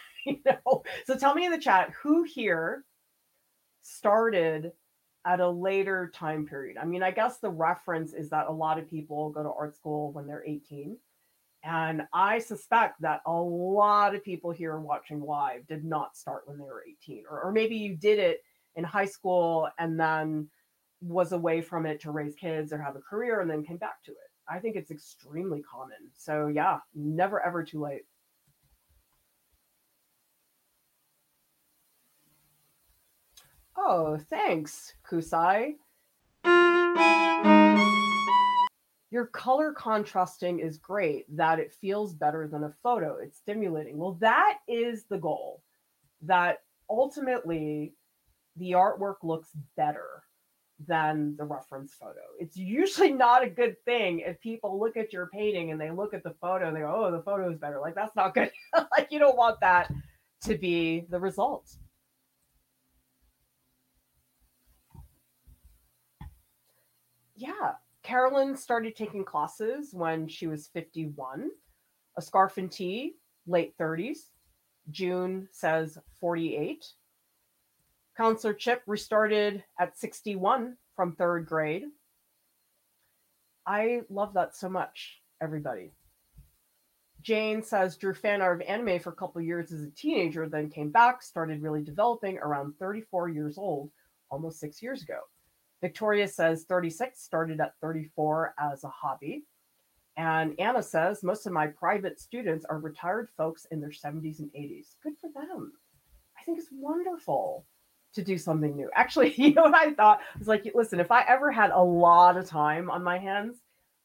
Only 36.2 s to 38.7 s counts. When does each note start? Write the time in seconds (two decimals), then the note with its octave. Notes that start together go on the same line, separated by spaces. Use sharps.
36.45 F4
36.96 E4 G#5
37.40 G#3 D#4
37.78 C#6
38.28 B5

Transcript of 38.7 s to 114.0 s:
Your color contrasting is great, that it feels better than a photo. It's stimulating. Well, that is the goal. That ultimately the artwork looks better than the reference photo. It's usually not a good thing if people look at your painting and they look at the photo and they go, oh, the photo is better. Like, that's not good. like, you don't want that to be the result. Yeah. Carolyn started taking classes when she was 51. A scarf and tee, late 30s. June says 48. Counselor Chip restarted at 61 from third grade. I love that so much, everybody. Jane says drew fan art of anime for a couple years as a teenager, then came back, started really developing around 34 years old, almost six years ago. Victoria says 36, started at 34 as a hobby. And Anna says most of my private students are retired folks in their 70s and 80s. Good for them. I think it's wonderful to do something new. Actually, you know what I thought? I was like, listen, if I ever had a lot of time on my hands,